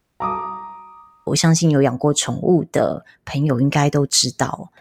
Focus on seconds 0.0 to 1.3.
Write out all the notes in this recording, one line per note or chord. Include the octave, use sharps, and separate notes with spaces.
A#5 D6 D#6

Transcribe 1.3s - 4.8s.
我相信有养过宠物的朋友应该都知道。